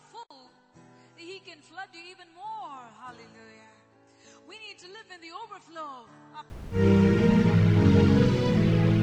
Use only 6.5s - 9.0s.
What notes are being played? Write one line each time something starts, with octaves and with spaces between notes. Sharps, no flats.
G2 E3 G3 A#4
A#2 F3 G#3 A#4
G#2 E3 G#3
F#2 C#3 E3 G#3 A#4
B2 F#3 B4
A2 E3 G#3